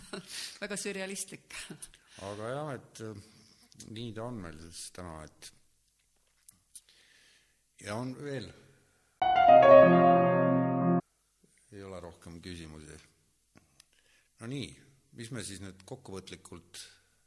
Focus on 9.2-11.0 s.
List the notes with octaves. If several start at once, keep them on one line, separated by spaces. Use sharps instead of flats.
F#5
F5
C3 D#5
C#5
D#5
F3
F5
C3
C3
F3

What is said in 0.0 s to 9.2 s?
väga sürrealistlik. aga jah, et äh, nii ta on meil siis täna, et ja on veel,